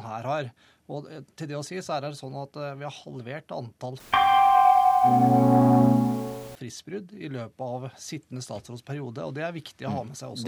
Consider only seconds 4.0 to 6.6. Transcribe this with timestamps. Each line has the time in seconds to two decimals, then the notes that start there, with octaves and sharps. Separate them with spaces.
4.14 F#5 G5 C6 D6
5.04 B2 A3 C#4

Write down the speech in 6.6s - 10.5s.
fristbrudd i løpet av sittende statsrådsperiode, og det er viktig å ha med seg også.